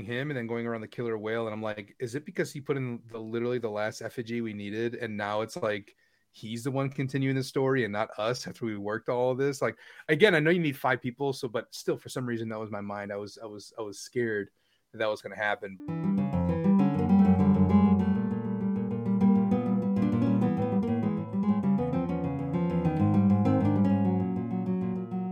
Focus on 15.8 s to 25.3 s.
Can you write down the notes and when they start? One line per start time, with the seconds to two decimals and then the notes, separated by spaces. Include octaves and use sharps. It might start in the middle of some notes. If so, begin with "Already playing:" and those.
Already playing: D4
15.88 E3
16.04 G3
16.18 C#3
16.33 F2
16.49 E3
16.64 G3
16.79 D3 C#4
16.94 F#2 A#3
17.09 G3
17.19 A3
17.25 F#2
17.39 D3 G3
17.54 F#2
17.69 G3 G#3
17.85 F#2
17.99 G3 A3
18.15 A#2
18.31 A#2
18.45 G3
18.61 G3
18.76 A#2
18.91 A#2
19.06 G3
19.21 G3 A#3
19.35 A#2
19.51 A#2 B3
19.66 G3
19.82 G3
19.96 A#2
20.02 D4
20.12 A#2
20.22 G3 C#4
20.41 E3 B3
20.57 A2 B3
20.72 G3
20.83 A2 A#3
21.03 E3 G#3
21.17 A2
21.33 G3
21.43 G#3
21.48 A2
21.63 C#3 G3
21.78 E2 B3
21.93 F3 C4
22.09 E2 C#4
22.24 C#3
22.39 E2
22.53 F3
22.70 E2
22.85 D#3
22.99 G#2
23.14 G3
23.30 G#2
23.45 D#3 C4
23.60 G#2 D4
23.76 G3
23.84 C#4
23.89 G#2
24.05 F#3
24.20 A#2
24.36 A#2
24.51 F#3
24.66 F#3
24.81 A#2
24.95 A#2
25.11 F#3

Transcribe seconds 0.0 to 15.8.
him and then going around the killer whale. And I'm like, is it because he put in the literally the last effigy we needed? And now it's like he's the one continuing the story and not us after we worked all of this. Like again, I know you need five people, so but still for some reason that was my mind. I was I was I was scared that that was gonna happen.